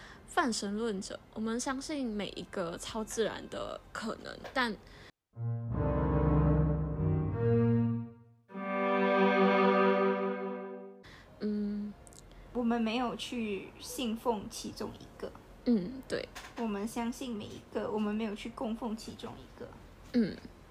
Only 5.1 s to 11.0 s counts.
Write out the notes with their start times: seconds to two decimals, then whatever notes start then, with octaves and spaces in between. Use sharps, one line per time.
5.34 A#2
5.68 C2 F2 G#2 D3 D#3
6.93 G1 F#2 D#3
7.29 A#2 A#3
8.53 G3 B3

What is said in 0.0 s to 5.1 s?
泛神论者，我们相信每一个超自然的可能，但，